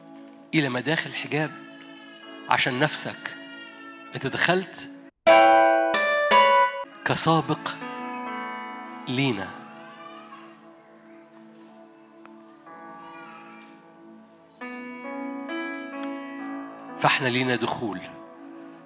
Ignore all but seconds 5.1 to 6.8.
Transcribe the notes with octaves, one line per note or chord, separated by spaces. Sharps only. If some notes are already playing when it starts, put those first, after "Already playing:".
E4 B4 C#5 G5
D5
B4 C#5 B5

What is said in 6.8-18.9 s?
كسابق لينا. فاحنا لينا دخول